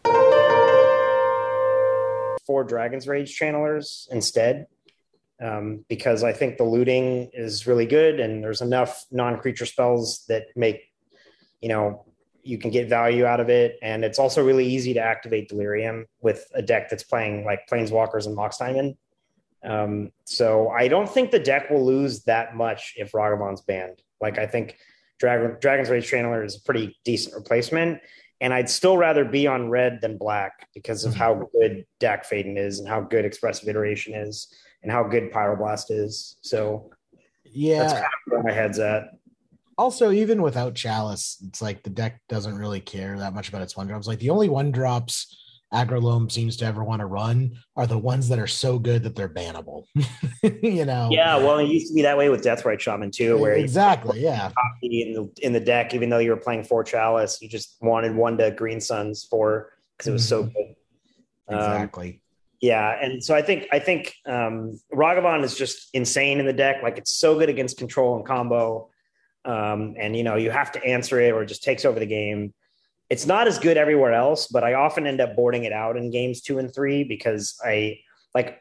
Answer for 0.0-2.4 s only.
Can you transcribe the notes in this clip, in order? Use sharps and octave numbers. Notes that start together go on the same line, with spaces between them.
A#4
C5
D5
A#4
C5